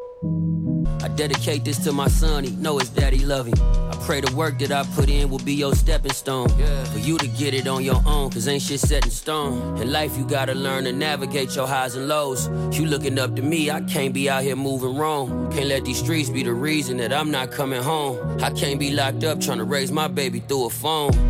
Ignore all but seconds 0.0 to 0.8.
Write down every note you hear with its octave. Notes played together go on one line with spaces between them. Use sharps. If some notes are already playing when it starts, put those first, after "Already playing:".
Already playing: B4
F#2 E3 G#3 D#4
C#3 E3 B3 D#4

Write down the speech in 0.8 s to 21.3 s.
I dedicate this to my son, he know his daddy love him. I pray the work that I put in will be your stepping stone. For you to get it on your own, cause ain't shit set in stone. In life, you gotta learn to navigate your highs and lows. You looking up to me, I can't be out here moving wrong. Can't let these streets be the reason that I'm not coming home. I can't be locked up trying to raise my baby through a phone.